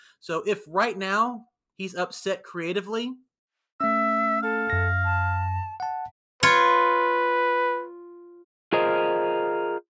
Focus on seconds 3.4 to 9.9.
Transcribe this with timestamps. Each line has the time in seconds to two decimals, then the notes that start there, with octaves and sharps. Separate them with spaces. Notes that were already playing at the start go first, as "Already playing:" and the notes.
3.81 A3 C#4 E5 E6
4.43 A4 F5
4.70 F#2 A#6
5.04 A5
5.80 F#5 A5
6.43 F4 B4 C#5
8.73 F4 G#4 A#4 C5 D#5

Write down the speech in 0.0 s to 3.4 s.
So if right now he's upset creatively,